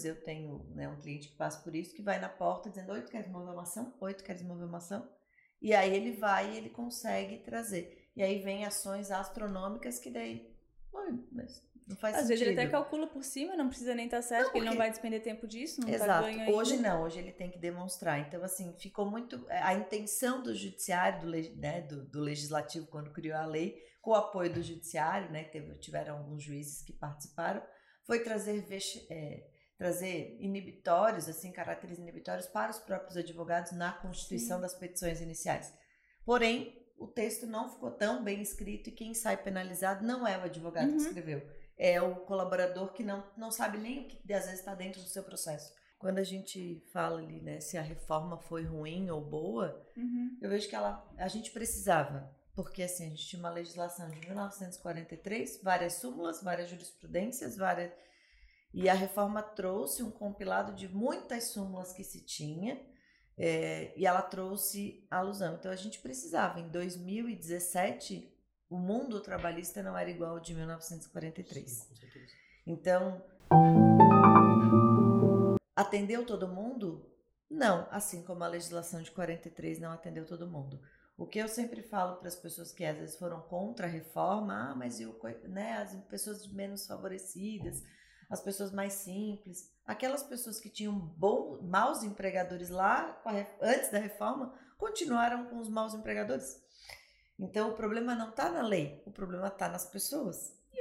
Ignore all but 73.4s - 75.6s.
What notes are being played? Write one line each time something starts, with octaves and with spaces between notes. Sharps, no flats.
E3 G5
A2
G3 A5
D#6
A2 D6
D6
A#2
A#2
G3
G3